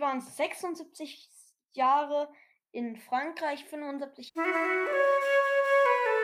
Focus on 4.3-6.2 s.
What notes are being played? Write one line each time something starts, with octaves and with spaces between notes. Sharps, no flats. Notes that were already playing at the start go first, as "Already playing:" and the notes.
E4
F#4
E4
F#4
D5
C#5
C#5
C#5
C#5
B4
A4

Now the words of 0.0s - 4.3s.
waren es 76 Jahre in Frankreich, 75